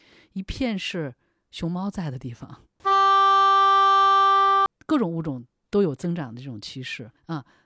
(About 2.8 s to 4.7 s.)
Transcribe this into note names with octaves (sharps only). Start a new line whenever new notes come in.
G4